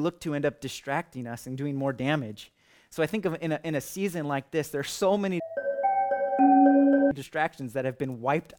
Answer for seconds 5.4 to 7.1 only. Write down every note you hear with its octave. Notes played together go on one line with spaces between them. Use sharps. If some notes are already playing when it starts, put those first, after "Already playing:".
Already playing: E5
C#5
G5
C#5
C#4
C#5
C#5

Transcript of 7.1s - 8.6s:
distractions that have been wiped